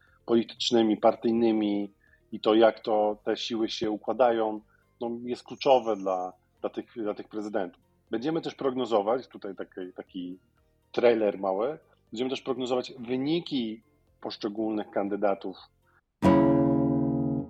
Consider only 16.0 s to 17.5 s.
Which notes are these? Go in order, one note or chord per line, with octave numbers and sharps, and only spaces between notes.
D#2 C#3 E4 C#5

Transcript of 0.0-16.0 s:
politycznymi, partyjnymi i to, jak to te siły się układają, no, jest kluczowe dla, dla, tych, dla tych prezydentów. Będziemy też prognozować, tutaj taki, taki trailer mały, będziemy też prognozować wyniki poszczególnych kandydatów